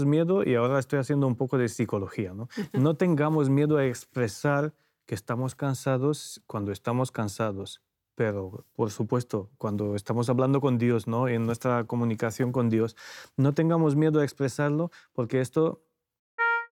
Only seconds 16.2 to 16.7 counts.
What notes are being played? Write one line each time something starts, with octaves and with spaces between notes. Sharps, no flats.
A#4